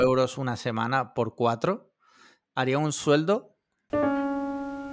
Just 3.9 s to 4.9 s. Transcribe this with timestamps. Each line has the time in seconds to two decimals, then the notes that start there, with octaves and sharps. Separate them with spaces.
3.93 D4
4.03 C#4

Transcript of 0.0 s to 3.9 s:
euros una semana por cuatro haría un sueldo,